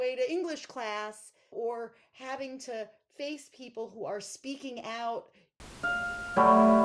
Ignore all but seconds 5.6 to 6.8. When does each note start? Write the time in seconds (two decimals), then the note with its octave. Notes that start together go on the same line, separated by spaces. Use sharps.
5.83 F5
6.36 F#3 G3 A3 E4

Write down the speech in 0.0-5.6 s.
way to English class or having to face people who are speaking out